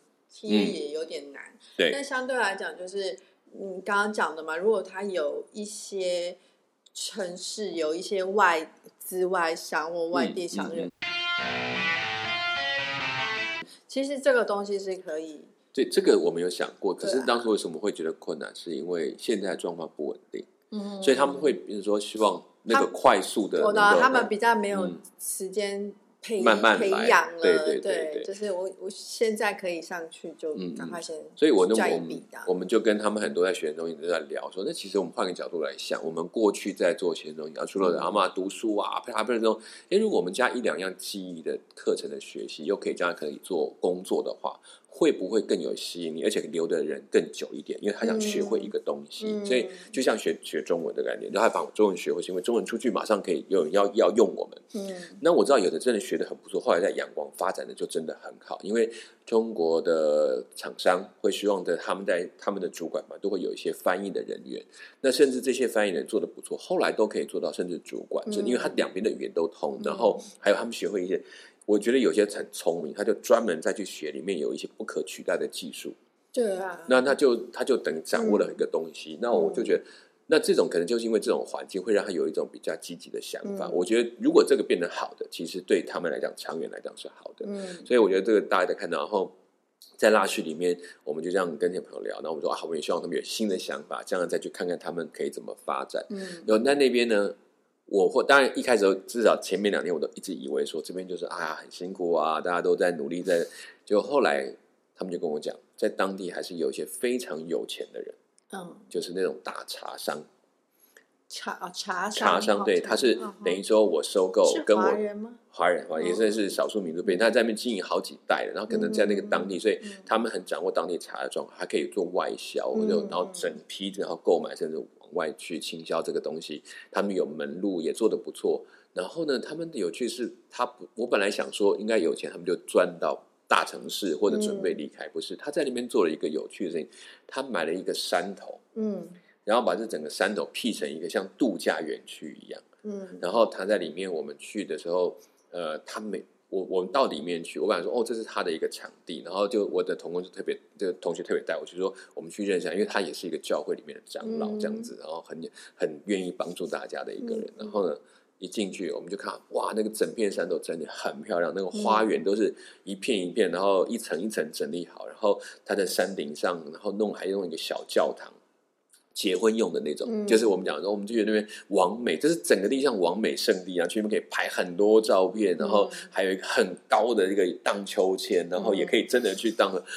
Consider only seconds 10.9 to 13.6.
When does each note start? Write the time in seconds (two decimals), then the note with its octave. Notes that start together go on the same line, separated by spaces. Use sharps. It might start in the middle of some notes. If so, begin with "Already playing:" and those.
11.03 F4
11.39 B1
11.75 E3
11.95 A2
12.25 F4
12.57 C#4
12.79 C#3
13.01 C3
13.18 A3
13.38 E4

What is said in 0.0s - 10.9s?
企业也有点难，对。但相对来讲，就是你刚刚讲的嘛，如果他有一些城市有一些外资外商或外地商人，嗯嗯。